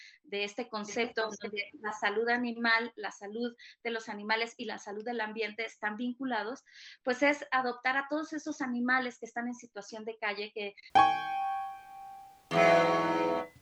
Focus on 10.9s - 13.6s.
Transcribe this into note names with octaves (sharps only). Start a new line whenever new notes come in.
G5 G#5 C#6
E2 G#2 F#3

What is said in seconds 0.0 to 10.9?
de este concepto de la salud animal, la salud de los animales y la salud del ambiente están vinculados, pues es adoptar a todos esos animales que están en situación de calle, que